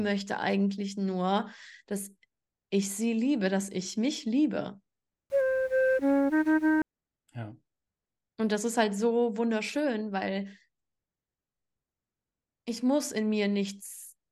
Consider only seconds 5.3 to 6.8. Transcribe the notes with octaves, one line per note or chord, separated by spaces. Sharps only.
C#5
C5
C5
C#4
D#4
D#4
D#4